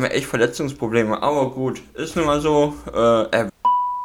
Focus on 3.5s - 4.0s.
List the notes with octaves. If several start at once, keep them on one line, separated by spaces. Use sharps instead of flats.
B5